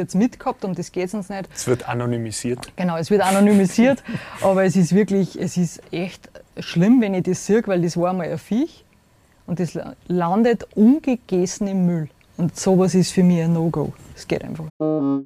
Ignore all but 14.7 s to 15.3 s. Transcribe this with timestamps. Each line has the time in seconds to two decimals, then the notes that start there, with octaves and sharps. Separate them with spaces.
14.81 D#3
15.00 C#3